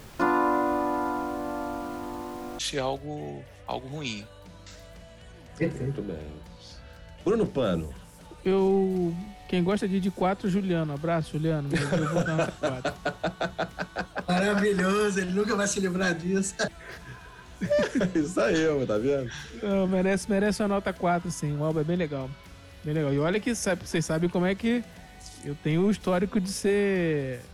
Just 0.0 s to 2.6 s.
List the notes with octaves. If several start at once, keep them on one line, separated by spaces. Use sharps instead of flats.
B3 D4 F4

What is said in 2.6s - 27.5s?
ser algo, algo ruim. Muito bem. Bruno Pano. Eu. Quem gosta de de 4, Juliano. Abraço, Juliano. Eu vou dar 4. Maravilhoso, ele nunca vai se livrar disso. Isso aí, tá vendo? Não, merece, merece uma nota 4, sim. O álbum é bem legal. Bem legal. E olha que sabe, vocês sabem como é que eu tenho o histórico de ser